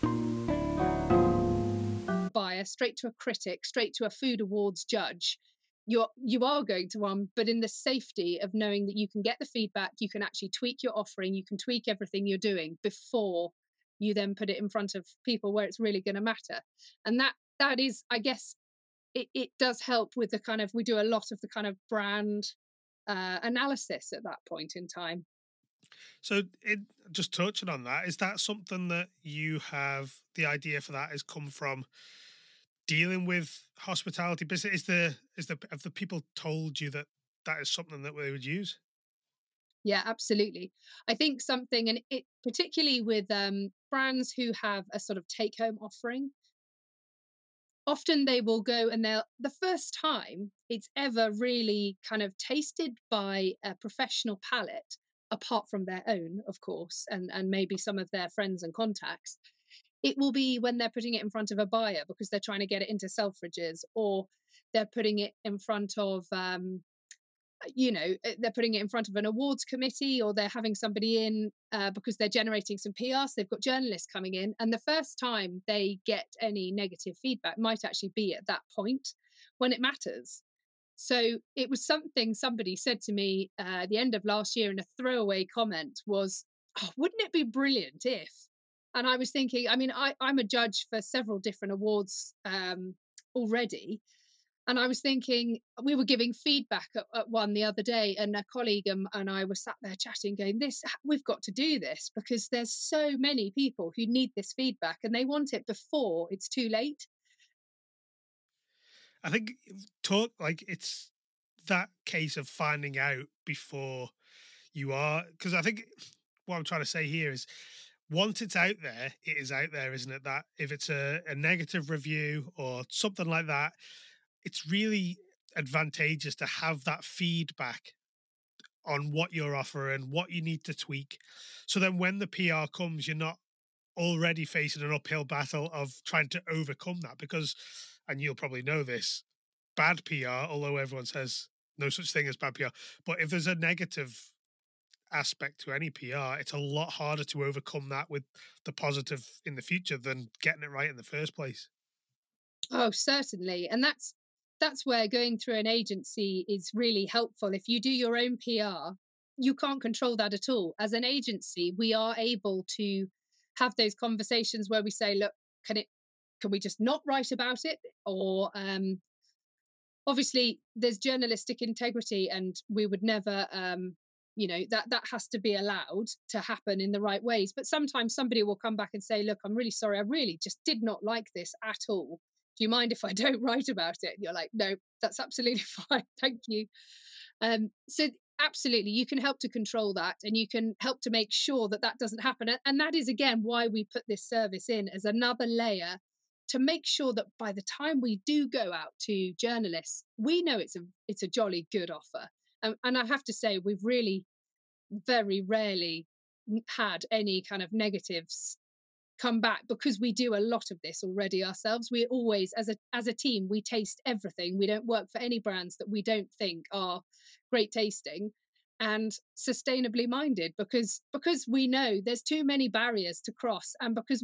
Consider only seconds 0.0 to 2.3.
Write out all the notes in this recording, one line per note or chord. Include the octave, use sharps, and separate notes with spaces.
A#2 D#4 C6
D1 D4 E4
E3 F#3 D#4
G#2 F3 G#3 A#3 B3 F4 G#4
F#3 G4